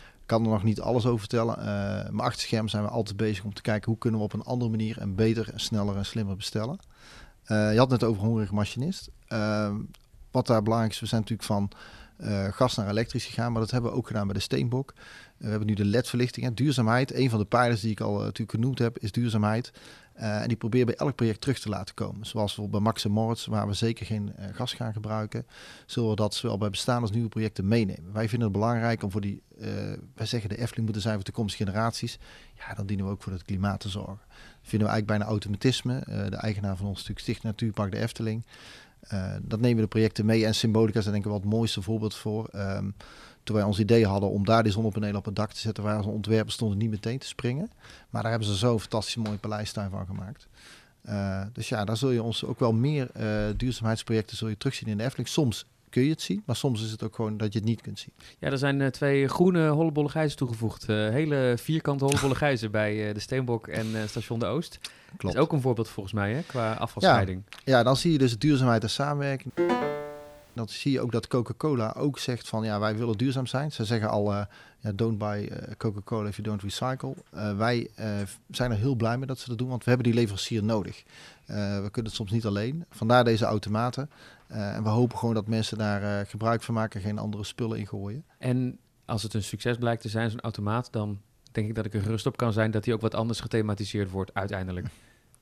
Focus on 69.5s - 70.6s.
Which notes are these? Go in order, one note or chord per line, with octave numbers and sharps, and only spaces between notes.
F3
B3
D3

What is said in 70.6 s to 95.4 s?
Dan zie je ook dat Coca-Cola ook zegt van, ja, wij willen duurzaam zijn. Ze zeggen al, ja, don't buy Coca-Cola if you don't recycle. Wij zijn er heel blij mee dat ze dat doen, want we hebben die leverancier nodig. we kunnen het soms niet alleen. Vandaar deze automaten. En we hopen gewoon dat mensen daar gebruik van maken, geen andere spullen in gooien. En als het een succes blijkt te zijn, zo'n automaat, dan denk ik dat ik er gerust op kan zijn dat die ook wat anders gethematiseerd wordt uiteindelijk.